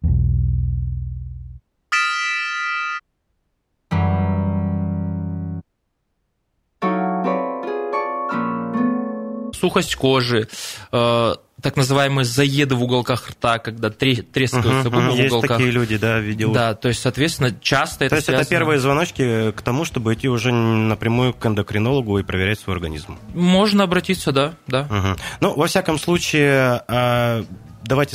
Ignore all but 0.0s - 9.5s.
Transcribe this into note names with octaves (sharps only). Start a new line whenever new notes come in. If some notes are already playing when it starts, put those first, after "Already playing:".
B1 E2
D#6 F6 A6 B6 D7 E7
F#2 E3 G3
F#3 D#4 E4 A4 C#5 F5
C4 G4 B4 C#5 D5 B5
F4 G#4
D5 A5 C#6
A#2 F3 C#4 B5 E6 F6
A3 B3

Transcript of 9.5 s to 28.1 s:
сухость кожи, э, так называемые заеды в уголках рта, когда трескаются угу, в уголках. Есть такие люди, да, видел. Да, то есть, соответственно, часто это То есть связано... это первые звоночки к тому, чтобы идти уже напрямую к эндокринологу и проверять свой организм. Можно обратиться, да, да. Угу. Ну, во всяком случае, а, давайте